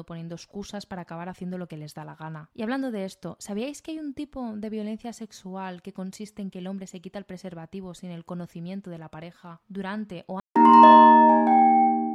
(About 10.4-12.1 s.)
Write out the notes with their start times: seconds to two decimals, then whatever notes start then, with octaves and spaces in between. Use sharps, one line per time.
10.55 A#3 D#4 G4 A#5
10.65 C6
10.74 A#5
10.83 D#5
10.92 A#5
11.29 G#5
11.47 G5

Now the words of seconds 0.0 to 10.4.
poniendo excusas para acabar haciendo lo que les da la gana. Y hablando de esto, ¿sabíais que hay un tipo de violencia sexual que consiste en que el hombre se quita el preservativo sin el conocimiento de la pareja durante o